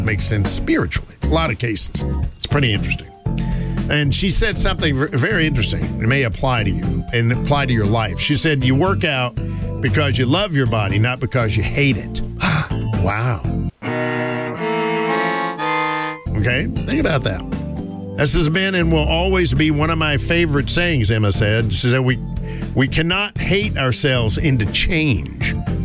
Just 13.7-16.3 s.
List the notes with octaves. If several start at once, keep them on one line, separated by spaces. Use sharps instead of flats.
B2 D#3
E3 A3 A#3
F3 C#4
D#3 B4 A5 C6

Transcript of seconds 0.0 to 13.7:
make sense spiritually. A lot of cases. It's pretty interesting. And she said something very interesting. It may apply to you and apply to your life. She said, You work out because you love your body, not because you hate it. wow.